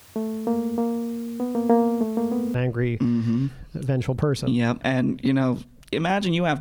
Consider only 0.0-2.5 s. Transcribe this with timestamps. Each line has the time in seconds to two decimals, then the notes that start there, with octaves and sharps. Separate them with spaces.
0.16 A3
0.47 A#3
0.78 A#3
1.40 B3
1.55 A#3
1.70 A#3
2.01 A3
2.17 A#3
2.32 B3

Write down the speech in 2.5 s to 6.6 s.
angry, mm-hmm. vengeful person. Yep, and you know, imagine you have